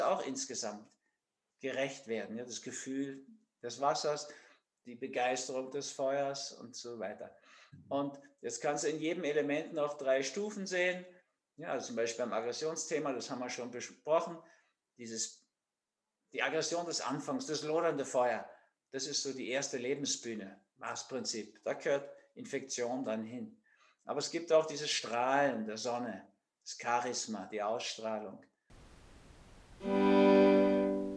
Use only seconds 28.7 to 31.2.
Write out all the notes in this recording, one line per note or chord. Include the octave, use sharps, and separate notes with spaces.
G3 B3 D4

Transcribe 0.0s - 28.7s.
auch insgesamt gerecht werden. Ja, das Gefühl des Wassers, die Begeisterung des Feuers und so weiter. Und jetzt kannst du in jedem Element noch drei Stufen sehen. Ja, also zum Beispiel beim Aggressionsthema, das haben wir schon besprochen, dieses, die Aggression des Anfangs, das lodernde Feuer, das ist so die erste Lebensbühne, Marsprinzip. Da gehört Infektion dann hin. Aber es gibt auch dieses Strahlen der Sonne, das Charisma, die Ausstrahlung.